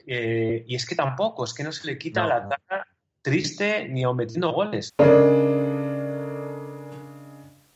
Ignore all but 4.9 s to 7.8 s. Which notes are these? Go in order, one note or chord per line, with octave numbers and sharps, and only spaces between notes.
C#3 G#3 D4 A4 A#4 D5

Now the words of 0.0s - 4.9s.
eh, y es que tampoco, es que no se le quita No, la cara triste ni aun metiendo goles.